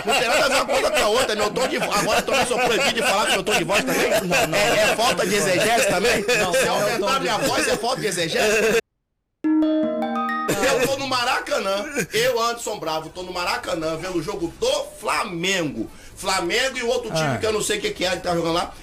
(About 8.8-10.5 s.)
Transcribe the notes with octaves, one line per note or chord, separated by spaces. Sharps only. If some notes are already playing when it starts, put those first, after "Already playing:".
D#4
D#5
A#3
G5
D#6
A#6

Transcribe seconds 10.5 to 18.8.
Eu tô no Maracanã, eu, Anderson Bravo, tô no Maracanã vendo o jogo do Flamengo. Flamengo e o outro time Ah. que eu não sei o que que é que tá jogando lá.